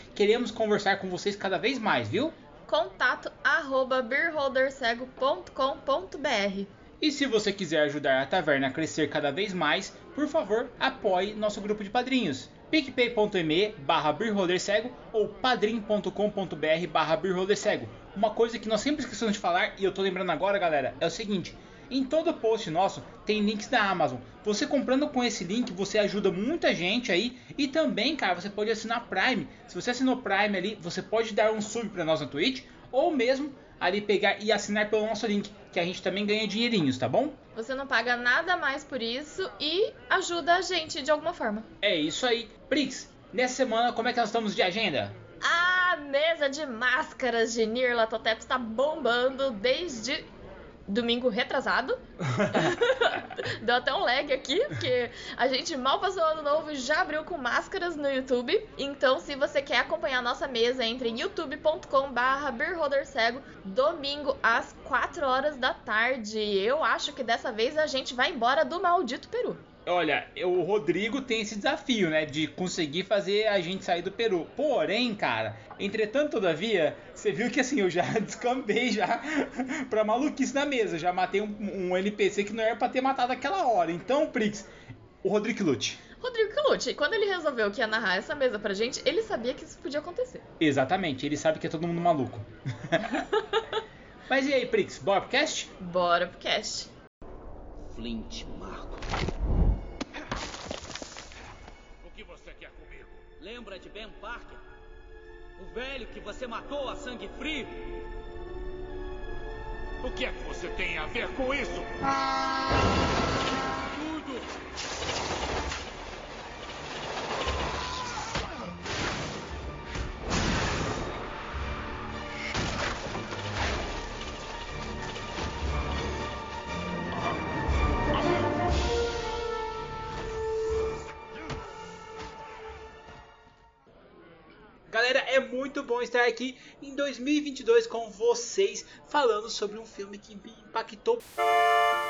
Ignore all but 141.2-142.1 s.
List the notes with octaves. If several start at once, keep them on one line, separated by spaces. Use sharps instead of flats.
F4 A4 D5 F5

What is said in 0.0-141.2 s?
Queremos conversar com vocês cada vez mais, viu? Contato arroba beerholdercego.com.br E se você quiser ajudar a taverna a crescer cada vez mais, por favor, apoie nosso grupo de padrinhos. picpay.me barra cego ou padrim.com.br barra cego. Uma coisa que nós sempre esquecemos de falar e eu tô lembrando agora, galera, é o seguinte. Em todo post nosso tem links da Amazon. Você comprando com esse link, você ajuda muita gente aí. E também, cara, você pode assinar Prime. Se você assinou Prime ali, você pode dar um sub pra nós na Twitch. Ou mesmo ali pegar e assinar pelo nosso link. Que a gente também ganha dinheirinhos, tá bom? Você não paga nada mais por isso e ajuda a gente de alguma forma. É isso aí. Prix, nessa semana como é que nós estamos de agenda? A mesa de máscaras de Nirlatotep está bombando desde domingo retrasado. Deu até um lag aqui, porque a gente mal passou o ano novo e já abriu com máscaras no YouTube. Então, se você quer acompanhar a nossa mesa, entre em youtube.com/barra cego domingo às 4 horas da tarde. Eu acho que dessa vez a gente vai embora do maldito Peru. Olha, o Rodrigo tem esse desafio, né? De conseguir fazer a gente sair do Peru. Porém, cara, entretanto, todavia, você viu que assim, eu já descambei já pra maluquice na mesa. Já matei um, um NPC que não era pra ter matado aquela hora. Então, Prix, o Rodrigo lute. Rodrigo Colucci, quando ele resolveu que ia narrar essa mesa pra gente, ele sabia que isso podia acontecer. Exatamente, ele sabe que é todo mundo maluco. Mas e aí, Prix, bora pro cast? Bora pro cast. Flint Marco. O que você quer comigo? Lembra de Ben Parker? O velho que você matou a sangue frio? O que é que você tem a ver com isso? Tudo! Muito bom estar aqui em 2022 com vocês, falando sobre um filme que me impactou